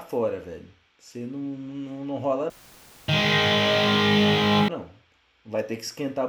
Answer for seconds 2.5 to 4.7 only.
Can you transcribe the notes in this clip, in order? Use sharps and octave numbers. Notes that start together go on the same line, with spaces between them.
D#3 G#3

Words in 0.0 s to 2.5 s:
fora, velho. Você não, não, não rola